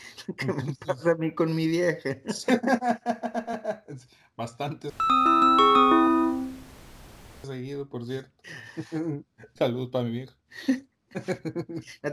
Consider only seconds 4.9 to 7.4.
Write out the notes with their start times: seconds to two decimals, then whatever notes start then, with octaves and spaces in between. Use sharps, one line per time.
5.00 E6
5.09 C4 D#6
5.26 E4 E6
5.42 C4 E6
5.59 G#4 C#6
5.75 C4 D#6
5.91 E4
6.07 C4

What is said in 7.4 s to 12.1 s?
seguido, por cierto. Saludos para mi vieja. No